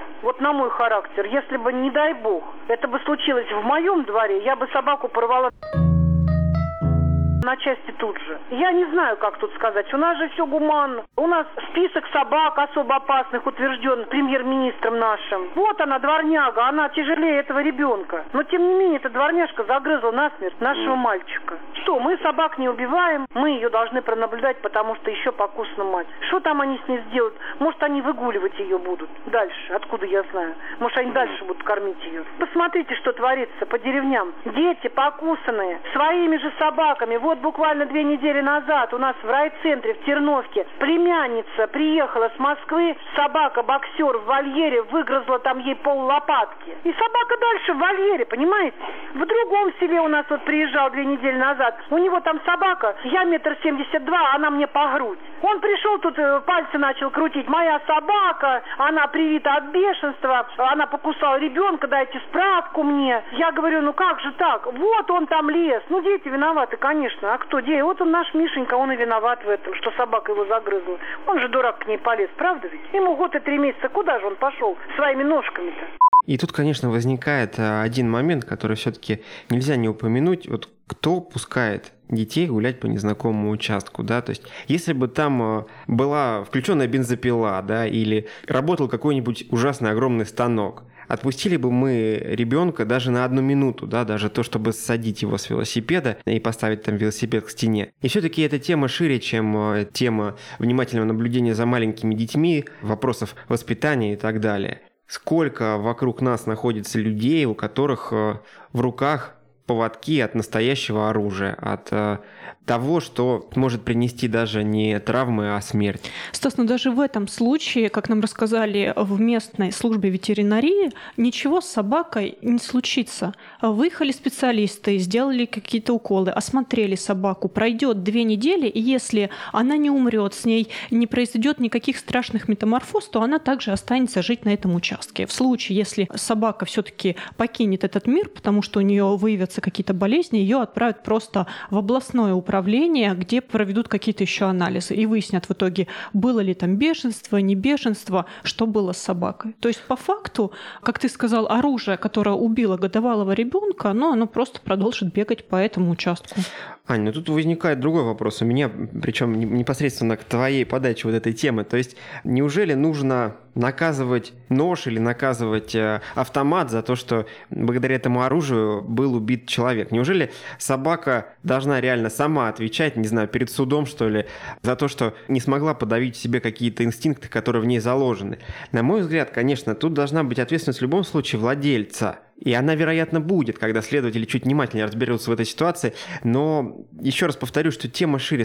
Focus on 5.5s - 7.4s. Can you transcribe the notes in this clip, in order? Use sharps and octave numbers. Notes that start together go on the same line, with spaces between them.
D#5
E2 C#3 E3 C#5
D#5
E5
E2 C#3 E3